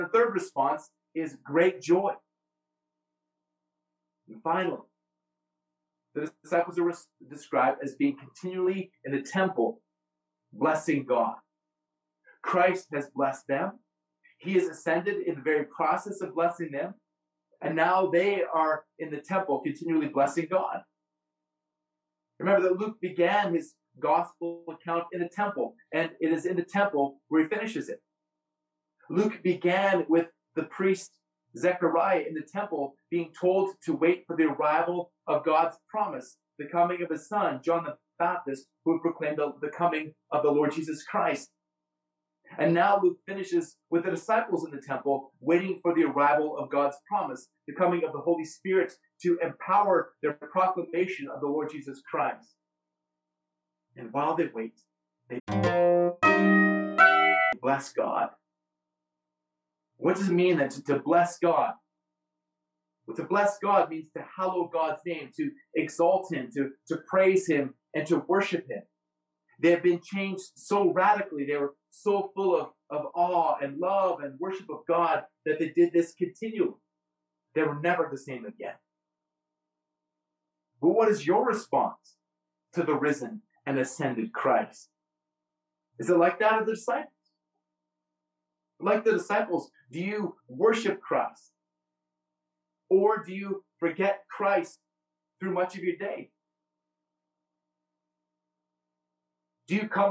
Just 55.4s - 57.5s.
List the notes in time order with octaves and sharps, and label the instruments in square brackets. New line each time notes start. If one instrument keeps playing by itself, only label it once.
[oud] G#2 G3
F3 F4 A#4
[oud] G3 D#4 F4 [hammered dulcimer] D#5
[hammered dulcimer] E5 F#5